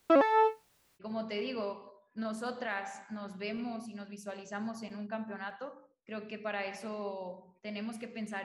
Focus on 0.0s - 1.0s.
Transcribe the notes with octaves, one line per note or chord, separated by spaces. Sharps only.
E4
C#4
A4